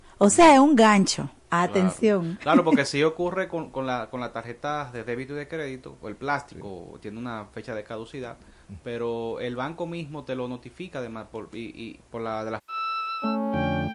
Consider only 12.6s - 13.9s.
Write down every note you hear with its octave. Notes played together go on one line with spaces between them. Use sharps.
E6
A3 C#4
F2 D3 G5